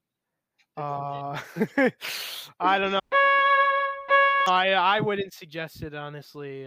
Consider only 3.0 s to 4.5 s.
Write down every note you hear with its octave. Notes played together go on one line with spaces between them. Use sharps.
C#5
C#5